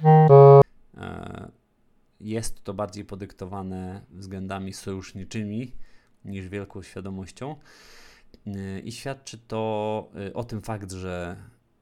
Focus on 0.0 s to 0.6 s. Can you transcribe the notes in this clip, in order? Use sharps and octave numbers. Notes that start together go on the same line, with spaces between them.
D#3
C#3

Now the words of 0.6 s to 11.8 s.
e, jest to bardziej podyktowane względami sojuszniczymi niż wielką świadomością. E, I świadczy to e, o tym fakt, że